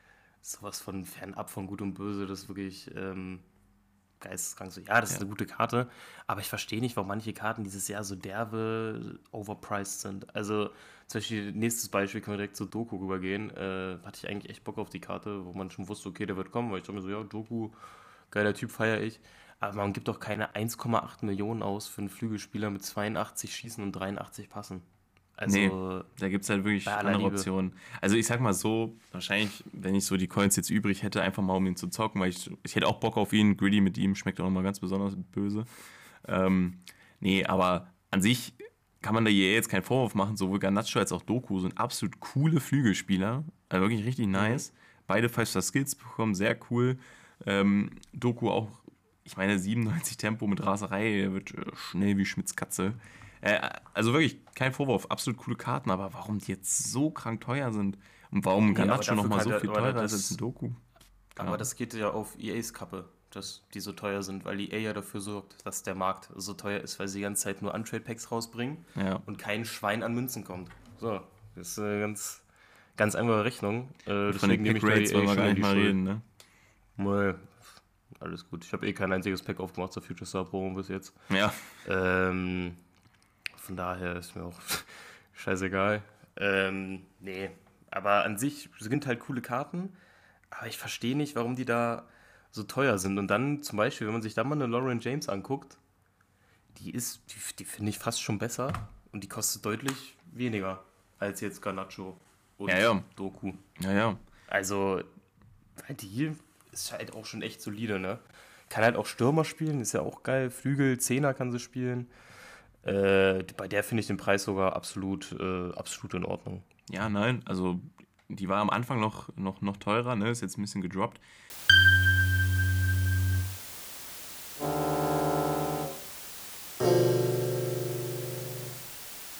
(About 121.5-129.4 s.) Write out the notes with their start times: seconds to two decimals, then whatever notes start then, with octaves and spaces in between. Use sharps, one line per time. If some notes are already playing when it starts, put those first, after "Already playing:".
121.70 F#2 G6
124.57 D#2 D3
126.80 B2 D3 F3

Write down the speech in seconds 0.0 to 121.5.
sowas von fernab von Gut und Böse, das ist wirklich. Ähm, geisteskrank so, ja, das ja. ist eine gute Karte, aber ich verstehe nicht, warum manche Karten dieses Jahr so derbe overpriced sind. Also zum Beispiel, nächstes Beispiel können wir direkt zu Doku rübergehen. Äh, hatte ich eigentlich echt Bock auf die Karte, wo man schon wusste, okay, der wird kommen, weil ich dachte mir so, ja, Doku, geiler Typ, feiere ich. Aber man gibt doch keine 1,8 Millionen aus für einen Flügelspieler mit 82 Schießen und 83 Passen. Also, nee, da gibt es halt wirklich andere Liebe. Optionen. Also ich sag mal so, wahrscheinlich, wenn ich so die Coins jetzt übrig hätte, einfach mal um ihn zu zocken, weil ich, ich hätte auch Bock auf ihn. Greedy mit ihm schmeckt auch nochmal ganz besonders böse. Ähm, nee, aber an sich kann man da jetzt keinen Vorwurf machen. Sowohl Garnacho als auch Doku sind absolut coole Flügelspieler. Also wirklich richtig mhm. nice. Mhm. Beide 5-Star-Skills bekommen, sehr cool. Ähm, Doku auch, ich meine, 97 Tempo mit Raserei, der wird äh, schnell wie Schmitz Katze. Äh, also wirklich kein Vorwurf, absolut coole Karten, aber warum die jetzt so krank teuer sind und warum Ganacho ja, nochmal so viel teurer ist als ein Doku? Aber das geht ja auf EAs Kappe, dass die so teuer sind, weil EA ja dafür sorgt, dass der Markt so teuer ist, weil sie die ganze Zeit nur Untrade-Packs rausbringen ja. und kein Schwein an Münzen kommt. So, das ist eine ganz, ganz einfache Rechnung. Äh, Von den Pick Rates wollen wir gar nicht mal reden, ne? Mal, alles gut. Ich habe eh kein einziges Pack aufgemacht zur Future Star Pro bis jetzt. Ja. Ähm, von daher ist mir auch scheißegal. Ähm, nee, aber an sich sind halt coole Karten, aber ich verstehe nicht, warum die da so teuer sind. Und dann zum Beispiel, wenn man sich da mal eine Lauren James anguckt, die ist, die, die finde ich fast schon besser und die kostet deutlich weniger als jetzt Garnacho und ja, ja. Doku. Ja, ja. Also, die ist halt auch schon echt solide, ne? Kann halt auch Stürmer spielen, ist ja auch geil. Flügel, Zehner kann sie spielen. Äh, bei der finde ich den Preis sogar absolut, äh, absolut in Ordnung. Ja, nein, also die war am Anfang noch, noch, noch teurer, ne? ist jetzt ein bisschen gedroppt.